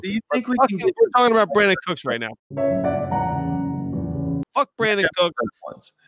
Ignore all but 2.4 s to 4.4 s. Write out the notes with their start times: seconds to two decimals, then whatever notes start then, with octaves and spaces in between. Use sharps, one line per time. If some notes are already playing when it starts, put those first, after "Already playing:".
2.50 C#3
2.57 C#5 E5
2.70 F#1
2.84 D5 F#5
2.91 F#1
3.11 E2 F#5 A#5
3.32 C#3
3.53 F#1
3.73 F#1
3.93 E2
4.14 C#3